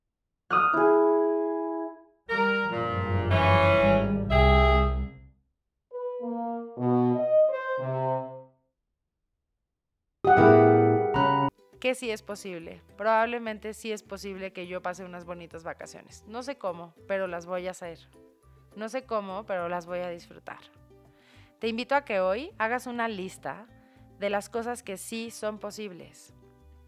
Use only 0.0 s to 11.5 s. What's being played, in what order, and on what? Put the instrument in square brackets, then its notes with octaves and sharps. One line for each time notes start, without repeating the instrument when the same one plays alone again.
[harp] D#6 F6 F#6
[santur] E4 G#4
[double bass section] G3 [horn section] A#4
[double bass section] F#1 G2 F3 [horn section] A#2
[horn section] E3 C#4
[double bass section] G#1 G3
[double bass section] C2 [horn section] G4 G#4 E5
[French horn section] B4
A#3
B2
D#5
C5
C3
[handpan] G4 F#5 [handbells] D#6
[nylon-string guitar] A2 B3 E4 [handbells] G#4 A#4 E5
[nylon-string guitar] C#3 C#4 [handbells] A#5 B5 F#6